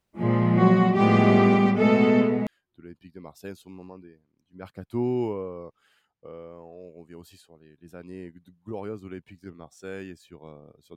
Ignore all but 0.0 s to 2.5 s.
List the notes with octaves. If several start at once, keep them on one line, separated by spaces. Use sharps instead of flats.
A#2 F3 G#3
F#3 F#4
A2 F3 G3 G#3 B3 G4
B2 G#3 A3 B3 A4